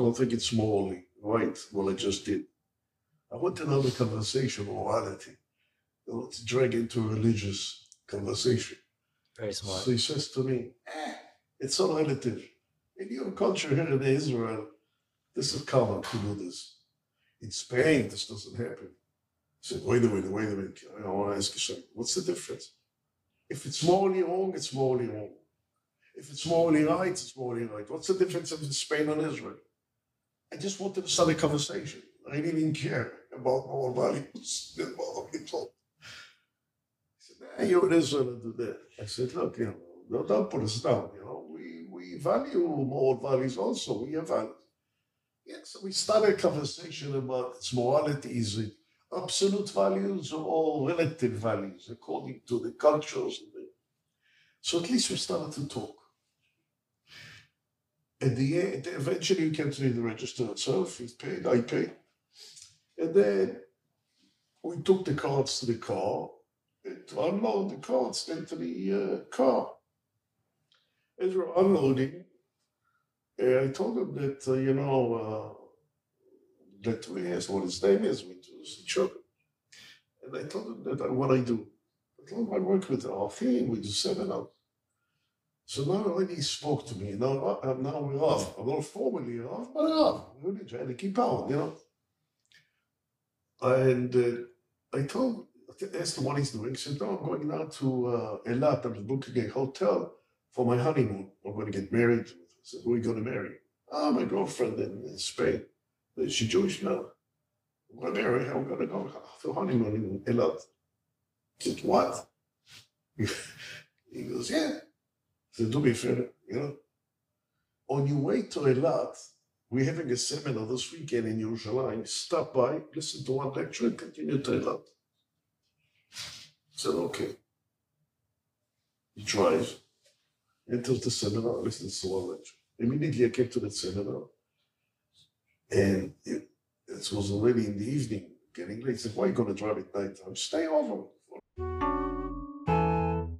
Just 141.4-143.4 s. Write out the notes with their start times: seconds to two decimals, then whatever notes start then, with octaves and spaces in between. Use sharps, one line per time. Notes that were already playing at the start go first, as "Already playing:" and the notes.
141.57 E2 F#4
141.81 F1 C#4 D4
142.68 D#2 E3 A4 G#5
142.99 E2